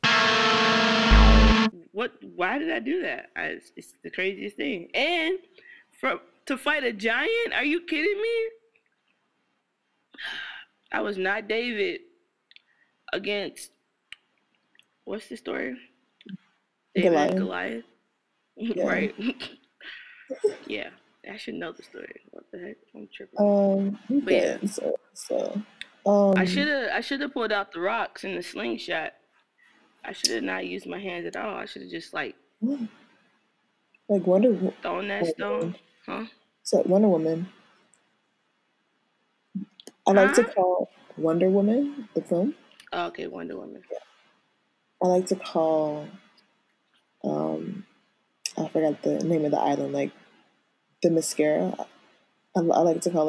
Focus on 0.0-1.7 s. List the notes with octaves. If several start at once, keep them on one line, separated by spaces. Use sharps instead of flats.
A3 A#3
G#1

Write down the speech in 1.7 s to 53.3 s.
what? Why did I do that? I, it's, it's the craziest thing. And from to fight a giant? Are you kidding me? I was not David against what's the story? David Goliath. Goliath. Yeah. right. yeah. I should know the story. What the heck? I'm tripping. Um, But yeah. So, so um, I should have I should have pulled out the rocks and the slingshot. I should have not used my hands at all. I should have just like like Wonder, Wo- thrown that Wonder stone. Woman. Huh? So Wonder Woman. I like to Huh? call Wonder Woman the film. Oh, okay, Wonder Woman. I like to call, um, I forgot the name of the island, like Themyscira. I, I like to call